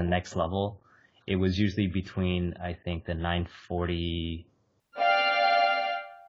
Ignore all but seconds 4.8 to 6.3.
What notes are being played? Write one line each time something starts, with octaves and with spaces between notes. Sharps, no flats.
D5 F5 G5 F6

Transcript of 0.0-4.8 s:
next level. It was usually between I think the 940